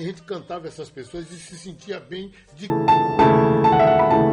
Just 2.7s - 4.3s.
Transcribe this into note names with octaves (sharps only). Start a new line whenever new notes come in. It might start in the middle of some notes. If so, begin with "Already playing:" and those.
Already playing: C#3 E3 A3 E4 A5
A5
C#3 E3 A3 E4 A5
A5
F#5
E5
F#5
B5
C#3 E3 A3 E4 A5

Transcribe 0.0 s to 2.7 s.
a gente cantava essas pessoas e se sentia bem de